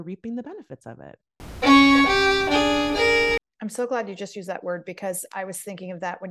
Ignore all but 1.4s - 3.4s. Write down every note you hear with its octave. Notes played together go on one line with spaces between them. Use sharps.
C#4 C#5
G4
D4 G#4
G#4 A#4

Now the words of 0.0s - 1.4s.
reaping the benefits of it.